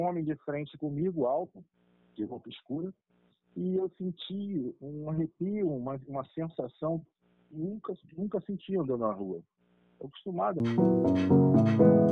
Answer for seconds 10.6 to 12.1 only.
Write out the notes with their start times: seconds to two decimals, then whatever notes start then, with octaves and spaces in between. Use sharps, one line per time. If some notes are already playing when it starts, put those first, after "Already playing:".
Already playing: A#2
10.78 F#3 B3 E4
11.04 F#2
11.29 C#3 F#3 A#3 C#4
11.54 A2
11.79 E3 G#3 B3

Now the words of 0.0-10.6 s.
homem de frente comigo, alto, de roupa escura, e eu senti um arrepio, uma, uma sensação nunca, nunca senti andando na rua. Eu acostumado